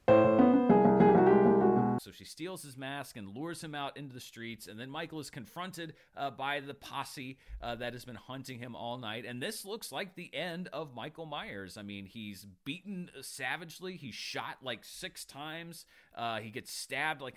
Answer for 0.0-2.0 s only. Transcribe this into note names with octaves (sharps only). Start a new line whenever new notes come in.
A2 C5
A2
B3
B3
C2 G#4
C2
C2 G#4
G4
C2 F#4
G#3 G4
C2
G#3 F#4
B2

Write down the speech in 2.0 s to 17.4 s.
So she steals his mask and lures him out into the streets, and then Michael is confronted uh, by the posse uh, that has been hunting him all night. And this looks like the end of Michael Myers. I mean, he's beaten savagely, he's shot like six times, uh, he gets stabbed like